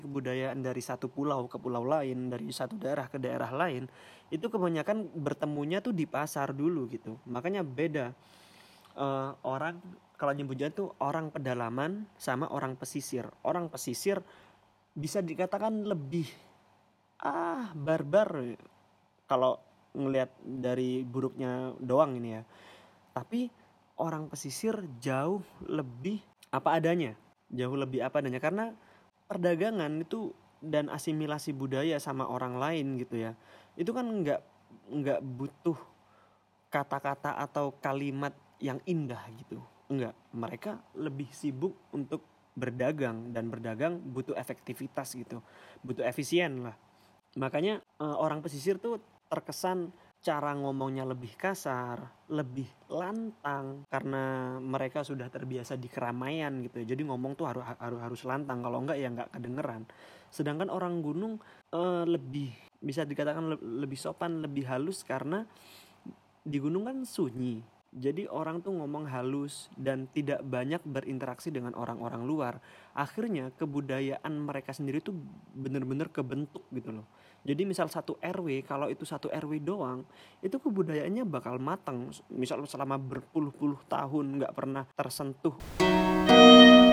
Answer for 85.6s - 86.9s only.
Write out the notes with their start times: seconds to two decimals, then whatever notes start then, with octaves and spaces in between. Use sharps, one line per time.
85.80 F#3 D#4 E5
86.29 A#3 B3 D#5 F#5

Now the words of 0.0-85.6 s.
kebudayaan dari satu pulau ke pulau lain, dari satu daerah ke daerah lain, itu kebanyakan bertemunya tuh di pasar dulu gitu. Makanya beda. Uh, orang kalau nyebutnya tuh orang pedalaman sama orang pesisir. Orang pesisir bisa dikatakan lebih ah barbar. Kalau ngelihat dari buruknya doang ini ya. Tapi orang pesisir jauh lebih apa adanya. Jauh lebih apa adanya. Karena perdagangan itu dan asimilasi budaya sama orang lain gitu ya. Itu kan nggak nggak butuh kata-kata atau kalimat yang indah gitu. Enggak mereka lebih sibuk untuk berdagang. Dan berdagang butuh efektivitas gitu. Butuh efisien lah makanya eh, orang pesisir tuh terkesan cara ngomongnya lebih kasar, lebih lantang karena mereka sudah terbiasa di keramaian gitu. Jadi ngomong tuh harus harus harus lantang kalau enggak ya enggak kedengeran. Sedangkan orang gunung uh, lebih bisa dikatakan le lebih sopan, lebih halus karena di gunung kan sunyi. Jadi orang tuh ngomong halus dan tidak banyak berinteraksi dengan orang-orang luar. Akhirnya kebudayaan mereka sendiri tuh bener-bener kebentuk gitu loh jadi misal satu RW, kalau itu satu RW doang, itu kebudayaannya bakal matang. Misal selama berpuluh-puluh tahun nggak pernah tersentuh